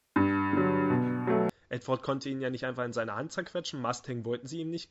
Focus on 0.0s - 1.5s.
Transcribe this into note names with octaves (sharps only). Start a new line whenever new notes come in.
G2
D3 F#3
B2
F#3 A3